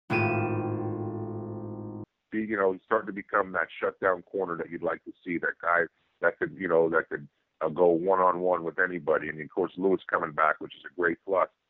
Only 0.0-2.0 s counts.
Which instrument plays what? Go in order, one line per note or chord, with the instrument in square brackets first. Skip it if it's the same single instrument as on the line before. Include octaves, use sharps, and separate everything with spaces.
[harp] G#1 A2 F4 G4 D#7 E7